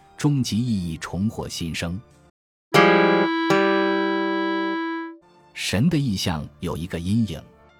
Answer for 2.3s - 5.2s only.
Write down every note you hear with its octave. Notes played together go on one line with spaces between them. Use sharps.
F3 G3 G#3 E4
G3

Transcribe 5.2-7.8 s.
神的意象有一个阴影，